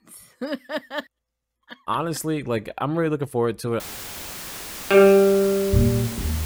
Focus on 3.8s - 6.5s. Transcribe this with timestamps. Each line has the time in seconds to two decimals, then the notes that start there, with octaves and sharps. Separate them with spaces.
4.91 G3
5.73 A#2
6.18 D#2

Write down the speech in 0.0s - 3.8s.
ends. honestly, like I'm really looking forward to it.